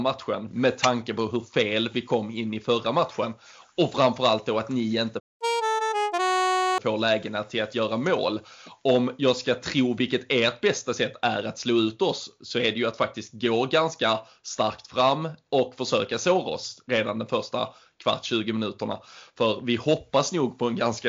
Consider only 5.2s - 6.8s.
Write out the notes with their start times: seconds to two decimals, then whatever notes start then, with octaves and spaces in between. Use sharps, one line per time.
5.43 A#4
5.61 A4
5.80 A4
5.93 G#4
6.13 F4
6.19 F#4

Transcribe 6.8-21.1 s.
får lägena till att göra mål. Om jag ska tro vilket ert bästa sätt är att slå ut oss så är det ju att faktiskt gå ganska starkt fram och försöka såra oss redan den första kvart 20 minuterna. För vi hoppas nog på en ganska